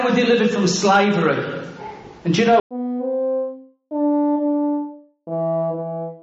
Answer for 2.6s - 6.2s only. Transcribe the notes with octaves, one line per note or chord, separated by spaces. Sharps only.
B3
C4
D4
D4
E3
E3